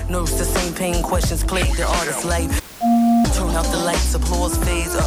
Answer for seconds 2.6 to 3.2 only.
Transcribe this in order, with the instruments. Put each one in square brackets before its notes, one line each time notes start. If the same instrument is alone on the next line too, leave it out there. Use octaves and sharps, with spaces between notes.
[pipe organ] A#3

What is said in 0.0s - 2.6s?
Nurse the same pain, questions plague the artist's life.